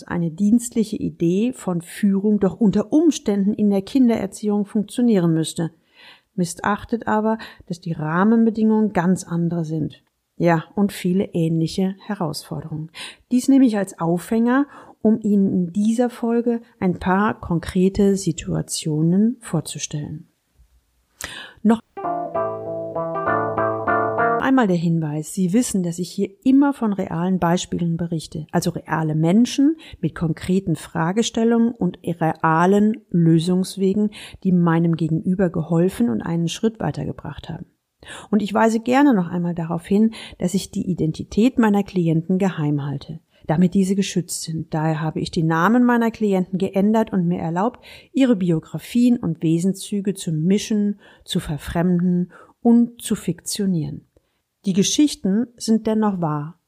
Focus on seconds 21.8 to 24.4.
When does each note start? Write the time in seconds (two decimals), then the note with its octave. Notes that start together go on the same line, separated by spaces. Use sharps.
21.97 G4
22.04 E3 D4 F4
22.35 A2 E4 G4
22.66 E3
22.95 E3
23.15 G4
23.26 A2 D4 F4
23.57 A2 E4 G4
23.87 A2 D4 F4
24.18 E3 A#3 D4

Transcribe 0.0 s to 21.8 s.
eine dienstliche Idee von Führung doch unter Umständen in der Kindererziehung funktionieren müsste, missachtet aber, dass die Rahmenbedingungen ganz andere sind. Ja, und viele ähnliche Herausforderungen. Dies nehme ich als Aufhänger, um Ihnen in dieser Folge ein paar konkrete Situationen vorzustellen. Noch